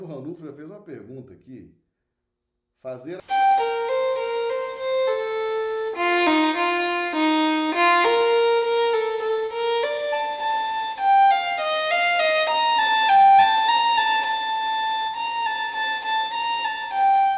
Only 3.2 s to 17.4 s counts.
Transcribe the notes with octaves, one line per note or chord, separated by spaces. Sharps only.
G5
A#4
C5
A#4
C5
C5
A4
F4
D#4
F4
D#4
F4
A#4
A#4
A4
A4
A#4
D5
A5
A5
G5
F5
D#5
F5
D#5
A#5
A5
G5
A5
A#5
A5
A5
A#5
A5
A5
A5
A#5
A5
G5